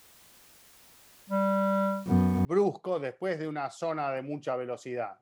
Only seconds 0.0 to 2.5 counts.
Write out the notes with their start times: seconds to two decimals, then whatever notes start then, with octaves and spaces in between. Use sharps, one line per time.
1.29 G3
2.06 F#2 B3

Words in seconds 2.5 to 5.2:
bruscos después de una zona de mucha velocidad,